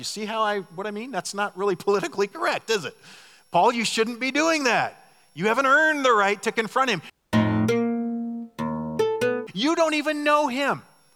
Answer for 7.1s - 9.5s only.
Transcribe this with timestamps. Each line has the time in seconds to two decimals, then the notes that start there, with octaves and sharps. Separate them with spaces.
7.33 F2 A2 D#4
7.68 A#3
8.59 D#2
8.99 A4
9.21 B3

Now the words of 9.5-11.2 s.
You don't even know him.